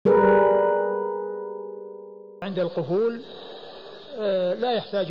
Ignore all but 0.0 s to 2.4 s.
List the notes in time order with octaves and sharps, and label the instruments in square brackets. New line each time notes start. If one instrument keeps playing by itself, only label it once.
[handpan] G3 G#4 A#4 B4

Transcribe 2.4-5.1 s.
عند القفول آه، لا يحتاج